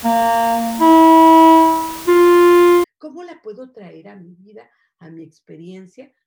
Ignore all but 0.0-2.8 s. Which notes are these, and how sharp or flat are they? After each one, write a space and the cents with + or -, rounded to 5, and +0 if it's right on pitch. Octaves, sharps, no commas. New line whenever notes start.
A#3 -20
E4 -30
F4 +5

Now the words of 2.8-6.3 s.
¿Cómo la puedo traer a mi vida, a mi experiencia?